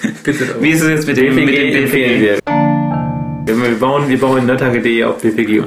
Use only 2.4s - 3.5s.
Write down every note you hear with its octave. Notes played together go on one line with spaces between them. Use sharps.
D3 F3 A#3 D4
E2 C3 D#3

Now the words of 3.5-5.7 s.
Wir bauen, wir bauen Nerdtage.de auf BPG um.